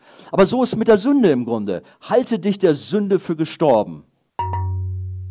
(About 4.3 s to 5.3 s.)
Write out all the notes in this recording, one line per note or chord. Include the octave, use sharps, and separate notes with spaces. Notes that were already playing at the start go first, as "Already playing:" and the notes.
F#2
F#2